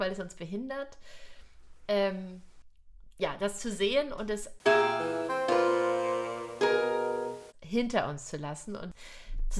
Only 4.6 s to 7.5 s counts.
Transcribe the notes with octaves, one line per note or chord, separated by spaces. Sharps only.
A#2 G4 G#4 E5
E3
C4 C5
A#2 F4 B4
B2 G#4 A#4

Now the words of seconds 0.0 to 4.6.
weil es uns behindert. Ähm, ja, das zu sehen und es